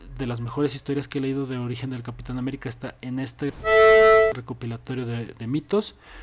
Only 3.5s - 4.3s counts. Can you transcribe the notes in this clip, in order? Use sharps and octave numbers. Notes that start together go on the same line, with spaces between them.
A4 E5